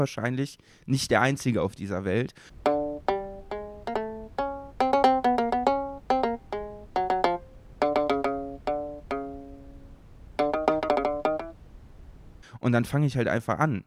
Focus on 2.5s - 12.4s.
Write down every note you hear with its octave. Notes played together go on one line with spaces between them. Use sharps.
D3
G3
G#3
A#3
A3
C#4
C4
C#4
C4
B3
A#3
B3
C#4
C4
A#3
G#3
F#3
F#3
F3
D3
D3
C#3
C#3
D3
C#3
D3
D#3
D#3
D#3
D3
C#3
D3
D#3
E3